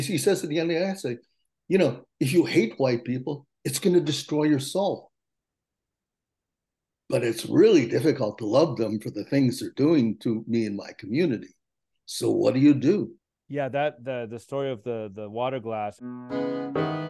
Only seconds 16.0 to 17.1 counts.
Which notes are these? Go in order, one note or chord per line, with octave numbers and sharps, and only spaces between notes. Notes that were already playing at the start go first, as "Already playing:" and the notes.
Already playing: B2
G#2 C#3 E3 G#3 B3
G#2 D#3 E3 B3